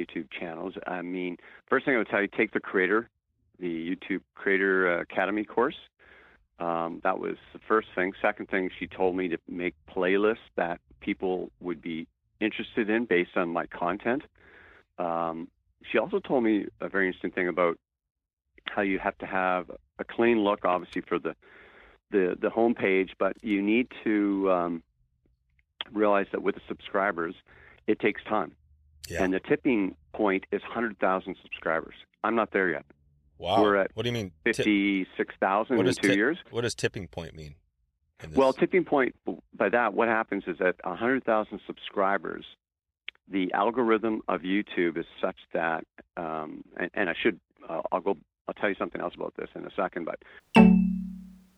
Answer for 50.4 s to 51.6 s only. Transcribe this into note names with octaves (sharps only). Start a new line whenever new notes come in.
A1 F#3 A3 E7